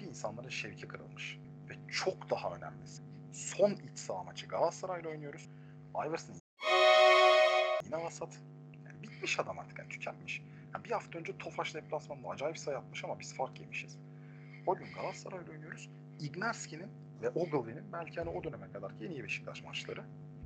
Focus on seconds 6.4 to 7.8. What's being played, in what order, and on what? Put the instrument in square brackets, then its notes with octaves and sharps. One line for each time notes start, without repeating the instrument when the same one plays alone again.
[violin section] F#4 C#5 D#5 E5 C6 C#6